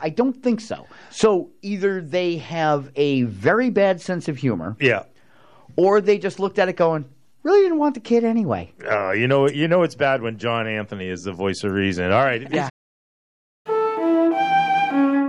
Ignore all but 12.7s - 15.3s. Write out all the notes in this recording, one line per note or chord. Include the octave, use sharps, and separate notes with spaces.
A4
E4
G5
C#4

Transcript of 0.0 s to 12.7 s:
I don't think so. So either they have a very bad sense of humor, Yeah. or they just looked at it going, "Really didn't want the kid anyway." Uh, you know, you know it's bad when John Anthony is the voice of reason. All right, these Yeah.